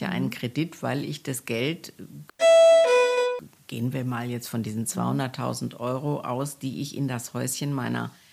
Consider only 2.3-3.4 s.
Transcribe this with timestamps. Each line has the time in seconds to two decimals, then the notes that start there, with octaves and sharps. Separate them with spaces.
2.40 E5
2.87 B4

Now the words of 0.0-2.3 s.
ja einen Kredit, weil ich das Geld, äh,